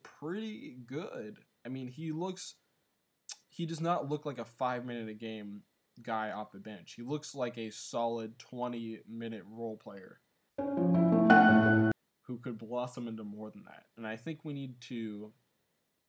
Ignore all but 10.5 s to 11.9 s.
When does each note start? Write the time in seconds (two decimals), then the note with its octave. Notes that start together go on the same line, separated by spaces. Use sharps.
10.58 C#4
10.77 F3
10.94 E4
11.12 A3
11.30 A3 F#5 F#6
11.48 A2
11.66 A2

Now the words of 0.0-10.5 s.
pretty good. I mean, he looks he does not look like a five minute a game guy off the bench. He looks like a solid 20 minute role player